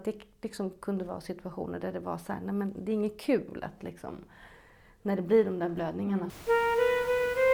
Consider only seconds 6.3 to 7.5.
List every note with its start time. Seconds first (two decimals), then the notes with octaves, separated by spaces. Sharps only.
6.47 A#4
6.77 B4
7.07 B4
7.36 C5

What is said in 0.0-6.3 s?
det liksom kunde vara situationer där det var så här, nej men det är inget kul att liksom, när det blir de där blödningarna